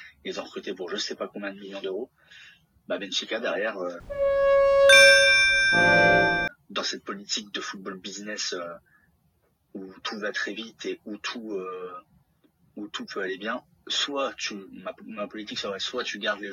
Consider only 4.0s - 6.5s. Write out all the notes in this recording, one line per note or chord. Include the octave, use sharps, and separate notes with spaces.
C#5
G6 D7
A1 F3 D4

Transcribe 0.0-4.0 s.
Ils ont recruté pour je sais pas combien de millions d'euros. Bah, Benfica derrière,